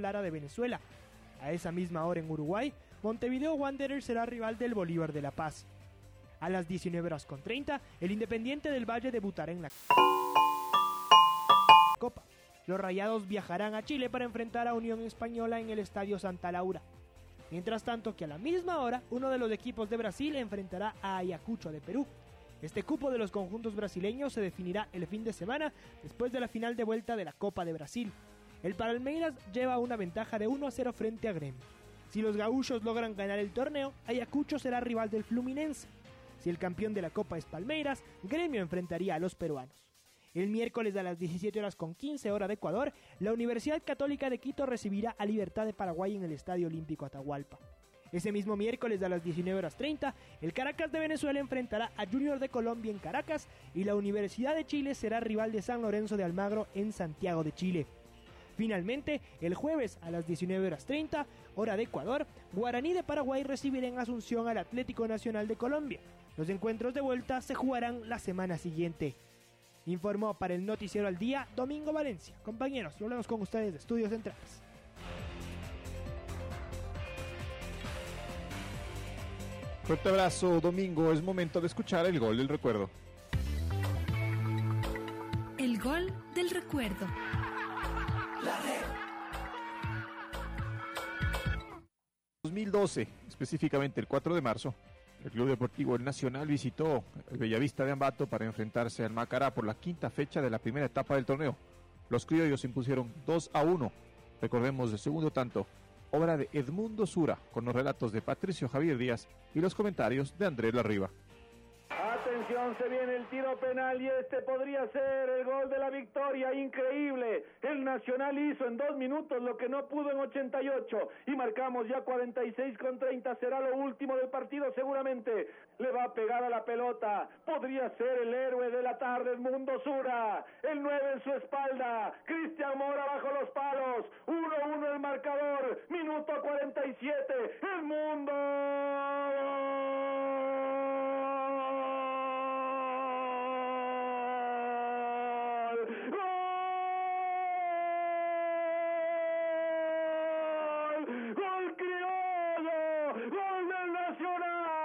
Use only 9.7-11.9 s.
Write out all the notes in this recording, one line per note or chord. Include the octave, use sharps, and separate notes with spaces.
B5
D4 F#4 B4 A5 C6
A5 C6
B5 D6
A5 C6
B5 D6
A5 C6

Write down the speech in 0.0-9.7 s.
Lara de Venezuela. A esa misma hora en Uruguay, Montevideo Wanderers será rival del Bolívar de La Paz. A las 19 horas con 30, el Independiente del Valle debutará en la